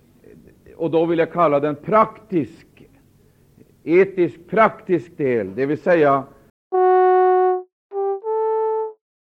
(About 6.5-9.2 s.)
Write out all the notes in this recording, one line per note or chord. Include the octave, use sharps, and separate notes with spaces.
F#4
G4
A4